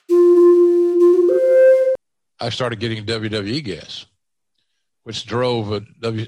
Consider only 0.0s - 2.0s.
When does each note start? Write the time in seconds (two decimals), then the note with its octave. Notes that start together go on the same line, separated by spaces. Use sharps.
0.10 F4
0.36 E4
0.39 F4
1.00 F4
1.14 F#4
1.29 C5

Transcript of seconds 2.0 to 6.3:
I started getting WWE guests, which drove a W.